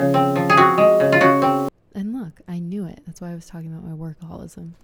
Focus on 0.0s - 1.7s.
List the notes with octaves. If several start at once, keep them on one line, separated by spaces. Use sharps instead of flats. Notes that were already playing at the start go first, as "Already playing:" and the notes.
Already playing: C#3 F3
C4
F3
G#4
C4 F#4
G#3
C#3
F4
C#3 F#4
C4